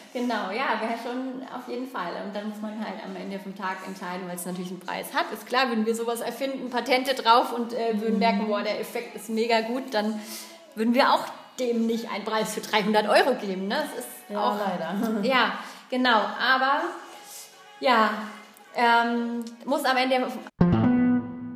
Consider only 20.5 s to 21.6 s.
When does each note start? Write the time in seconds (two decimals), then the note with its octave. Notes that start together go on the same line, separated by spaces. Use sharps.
20.61 F3
20.72 A2
20.84 B3